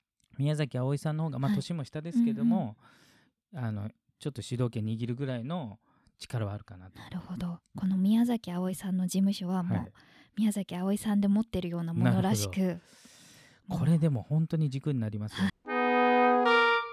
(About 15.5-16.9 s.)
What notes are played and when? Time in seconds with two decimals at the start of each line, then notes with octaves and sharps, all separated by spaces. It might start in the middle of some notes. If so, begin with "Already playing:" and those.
15.68 B3 D#4 G#4
16.45 A#4 D6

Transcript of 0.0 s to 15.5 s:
宮崎あおいさんの方が、まあ、はい年も下ですけども、あのちょっと主導権握るぐらいの力はあるかなと。なるほど。この宮崎あおいさんの事務所はもう、はい宮崎あおいさんで持ってるようなものらしく。これでも本当に軸になりますよね。